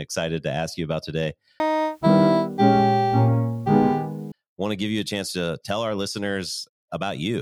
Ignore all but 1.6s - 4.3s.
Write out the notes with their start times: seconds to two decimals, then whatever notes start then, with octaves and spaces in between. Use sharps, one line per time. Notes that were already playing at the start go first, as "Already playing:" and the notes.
Already playing: D#4
2.04 D#3 G3 B3 E4
2.58 A#2 G#3 C#4 G4
3.13 A#2 A#3 C#4
3.67 D#3 G#3 B3 G4